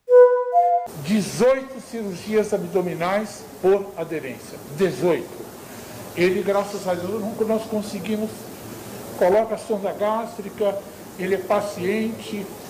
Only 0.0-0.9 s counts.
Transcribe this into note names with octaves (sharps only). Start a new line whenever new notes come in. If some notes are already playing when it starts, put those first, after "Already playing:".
B4
F5